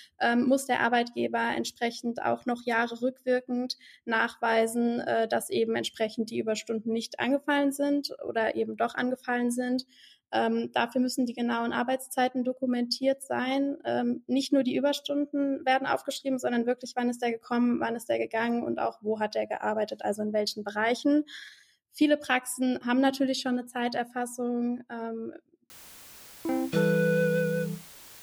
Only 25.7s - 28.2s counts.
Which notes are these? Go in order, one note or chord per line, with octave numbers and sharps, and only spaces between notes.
C4 E4
E3 G3 A4 B4